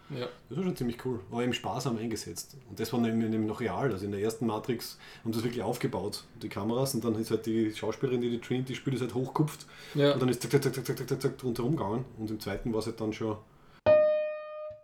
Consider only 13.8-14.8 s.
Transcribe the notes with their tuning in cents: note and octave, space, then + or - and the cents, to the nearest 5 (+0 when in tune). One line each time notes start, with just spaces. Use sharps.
D#5 -35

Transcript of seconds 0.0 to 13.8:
Ja. Das war schon ziemlich cool. Aber eben sparsam eingesetzt. Und das war nämlich noch real. Also in der ersten Matrix haben sie das wirklich aufgebaut, die Kameras. Und dann ist halt die Schauspielerin, die die Trinity spielt, ist halt hochkupft. Ja. Und dann ist zack, zack, zack, zack, zack, zack, zack drunter rumgegangen. Und im zweiten war es halt dann schon